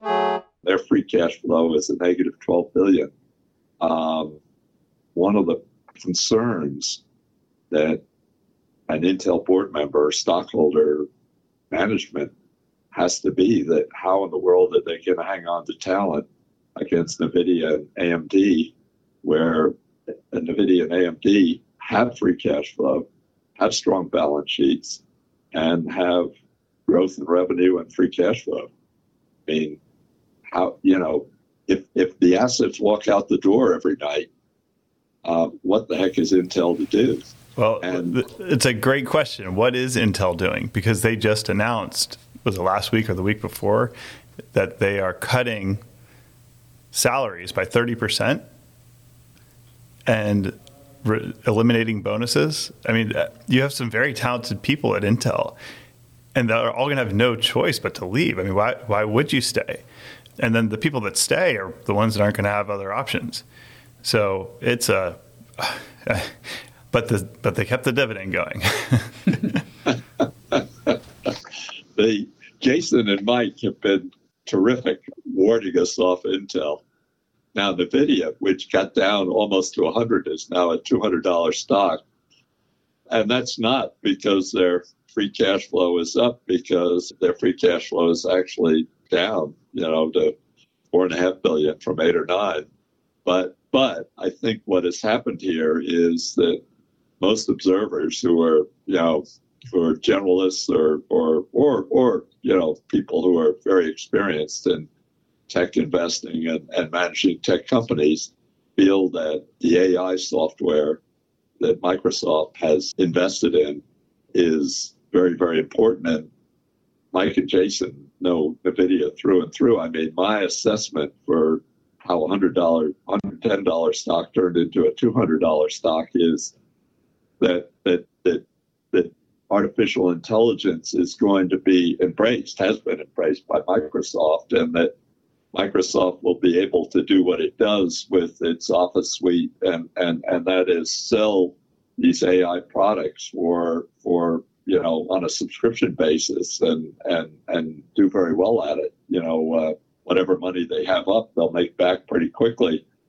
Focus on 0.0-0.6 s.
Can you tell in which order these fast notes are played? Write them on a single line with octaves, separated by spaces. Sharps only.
A3 G#4 F#3